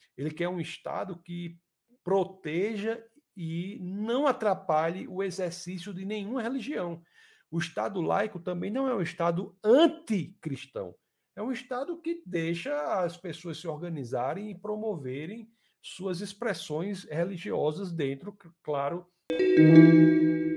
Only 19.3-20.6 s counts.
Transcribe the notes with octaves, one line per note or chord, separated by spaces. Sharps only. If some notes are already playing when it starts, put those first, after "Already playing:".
Already playing: D#4 B4
F#4
D#3 D#4
E3
D#4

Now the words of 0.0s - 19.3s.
ele quer um Estado que proteja e não atrapalhe o exercício de nenhuma religião. O Estado laico também não é um Estado anticristão. É um Estado que deixa as pessoas se organizarem e promoverem suas expressões religiosas dentro, claro,